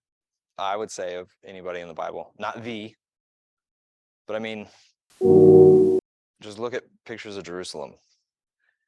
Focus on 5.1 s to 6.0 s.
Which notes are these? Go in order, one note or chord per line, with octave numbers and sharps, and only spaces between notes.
G2 D#3 F#3 A#3 F#4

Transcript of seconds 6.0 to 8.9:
just look at pictures of Jerusalem.